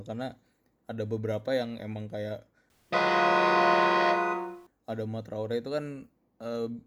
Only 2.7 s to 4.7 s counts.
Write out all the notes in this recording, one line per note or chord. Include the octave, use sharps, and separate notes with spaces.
F#3 G#3 F4 B4 D#5 F5 D#6